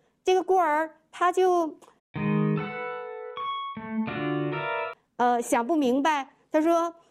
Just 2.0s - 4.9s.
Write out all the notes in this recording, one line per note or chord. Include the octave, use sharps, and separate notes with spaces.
D#3 G#3
A4 B4 F#5
C#6
A3
D3 D4 F4 F#4
A#4 B4 D5 E5 F5